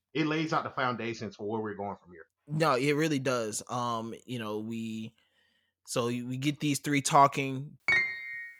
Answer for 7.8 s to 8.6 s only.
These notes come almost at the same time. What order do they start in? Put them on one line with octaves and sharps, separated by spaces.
C#7 A#6 C7